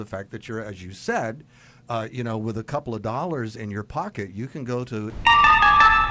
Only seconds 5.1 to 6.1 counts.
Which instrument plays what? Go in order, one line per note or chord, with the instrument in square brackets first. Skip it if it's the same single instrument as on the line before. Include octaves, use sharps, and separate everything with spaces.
[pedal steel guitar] A#5 [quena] D6
[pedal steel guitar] A5 [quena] D#6
[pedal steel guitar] G#5 [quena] D6
[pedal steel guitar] A5 [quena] E6